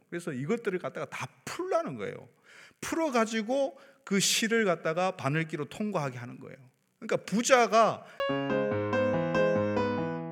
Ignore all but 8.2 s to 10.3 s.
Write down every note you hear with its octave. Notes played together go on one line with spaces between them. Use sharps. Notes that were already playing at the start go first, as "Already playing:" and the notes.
Already playing: C#5
C#3
G#3 C5
G#2
B3 C5
E3
G#3 C5
G#2
B3 B4
E3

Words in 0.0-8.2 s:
그래서 이것들을 갖다가 다 풀라는 거예요. 풀어 가지고 그 실을 갖다가 바늘기로 통과하게 하는 거예요. 그러니까 부자가